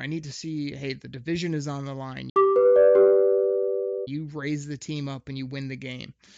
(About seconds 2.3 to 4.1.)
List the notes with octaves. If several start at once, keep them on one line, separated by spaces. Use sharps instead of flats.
G4 D6
B4
D5
G4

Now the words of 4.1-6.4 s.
You raise the team up and you win the game.